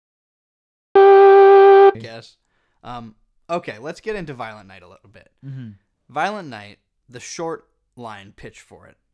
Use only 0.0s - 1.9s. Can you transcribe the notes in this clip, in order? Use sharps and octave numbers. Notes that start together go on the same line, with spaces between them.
G4